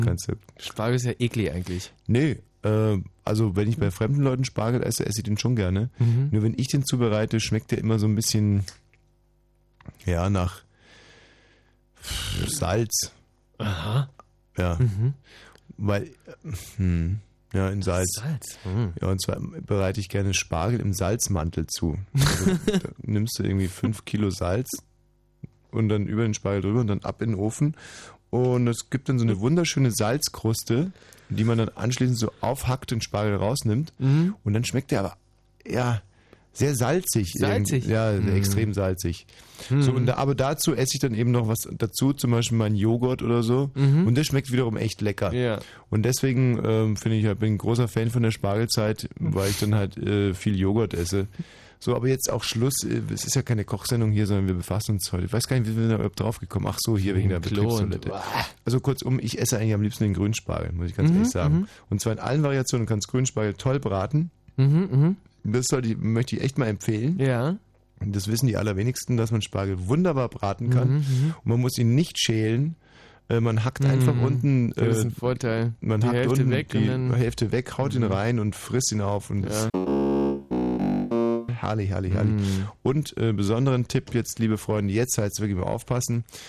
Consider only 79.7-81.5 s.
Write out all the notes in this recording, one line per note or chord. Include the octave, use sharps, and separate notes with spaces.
F#2
C#2
B1
G1
A#2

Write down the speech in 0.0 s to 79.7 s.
kannst du. Spargel ist ja eklig eigentlich. Nee, äh, also wenn ich bei fremden Leuten Spargel esse, esse ich den schon gerne. Mhm. Nur wenn ich den zubereite, schmeckt der immer so ein bisschen, ja, nach Salz. Aha. Ja. Mhm. Weil, hm, ja, in Salz. Salz. Mhm. Ja, und zwar bereite ich gerne Spargel im Salzmantel zu. Also, nimmst du irgendwie fünf Kilo Salz und dann über den Spargel drüber und dann ab in den Ofen. Und es gibt dann so eine wunderschöne Salzkruste, die man dann anschließend so aufhackt und Spargel rausnimmt. Mhm. Und dann schmeckt der aber, ja, sehr salzig. Salzig? Ja, Mhm. extrem salzig. Mhm. So, und aber dazu esse ich dann eben noch was dazu, zum Beispiel meinen Joghurt oder so. Mhm. Und der schmeckt wiederum echt lecker. Ja. Und deswegen ähm, finde ich, halt, bin ich ein großer Fan von der Spargelzeit, weil ich dann halt äh, viel Joghurt esse. So, aber jetzt auch Schluss. äh, Es ist ja keine Kochsendung hier, sondern wir befassen uns heute. Ich weiß gar nicht, wie wir da überhaupt drauf gekommen. Ach so, hier wegen der Betriebstoilette. Also kurzum, ich esse eigentlich am liebsten den Grünspargel, muss ich ganz Mhm, ehrlich sagen. mhm. Und zwar in allen Variationen. Du kannst Grünspargel toll braten. Mhm, mhm. Das soll die, möchte ich echt mal empfehlen. Ja. Das wissen die allerwenigsten, dass man Spargel wunderbar braten kann. Mhm, mhm. Und man muss ihn nicht schälen. Äh, Man hackt einfach Mhm. unten. Das ist äh, ein Vorteil. Man Die hackt Hälfte unten weg die Hälfte weg, haut ihn Mhm. rein und frisst ihn auf und das Ja.